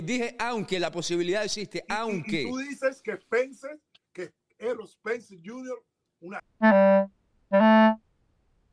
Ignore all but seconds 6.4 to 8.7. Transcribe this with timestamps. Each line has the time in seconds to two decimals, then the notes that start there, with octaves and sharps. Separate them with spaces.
6.63 A3
6.71 G3
7.53 G3
7.61 A3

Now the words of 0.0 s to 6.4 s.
dije aunque, la posibilidad existe, Y- y- Y, aunque. tú dices que Spencer, que Errol Spencer Jr., una